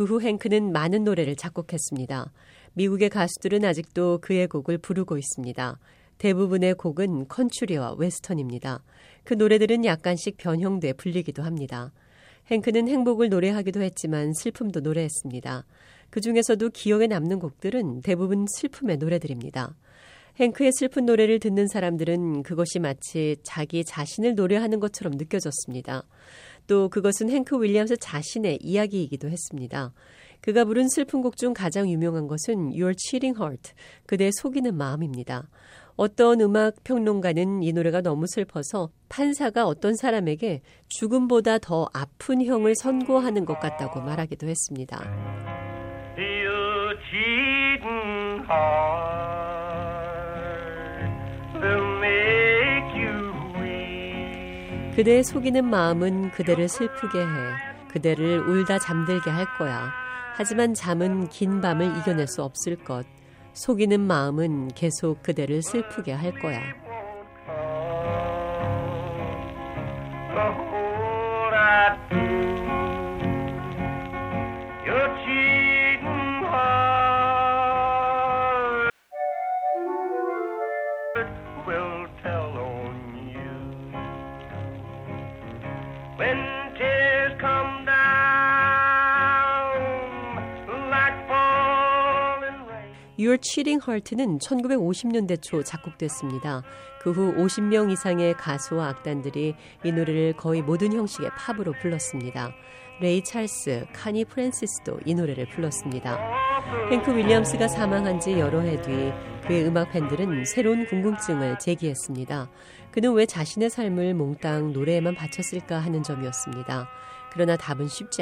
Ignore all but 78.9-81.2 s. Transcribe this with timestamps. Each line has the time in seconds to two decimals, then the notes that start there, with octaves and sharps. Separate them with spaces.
79.12 D5 F#5
79.29 F5
79.36 F#5
79.61 D5 F#5
79.73 F4
79.85 D4 F#4
79.98 F4
80.10 F4 B4
80.26 F5
80.34 A4
80.42 F5
80.59 D5 F5
80.83 A4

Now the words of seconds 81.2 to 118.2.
Your Cheating Heart는 1950년대 초 작곡됐습니다. 그후 50명 이상의 가수와 악단들이 이 노래를 거의 모든 형식의 팝으로 불렀습니다. 레이 찰스, 코니 프랜시스도 이 노래를 불렀습니다. 행크 윌리엄스가 사망한 지 여러 해뒤 그의 음악 팬들은 새로운 궁금증을 제기했습니다. 그는 왜 자신의 삶을 몽땅 노래에만 바쳤을까 하는 점이었습니다. 그러나 답은 쉽지